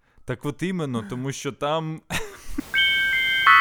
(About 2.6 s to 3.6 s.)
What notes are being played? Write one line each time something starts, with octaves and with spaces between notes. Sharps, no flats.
G6 C#7 F#7 G7
C7
C#6 D#6 E6 F#6 A6 B6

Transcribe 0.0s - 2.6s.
Так от іменно, тому що там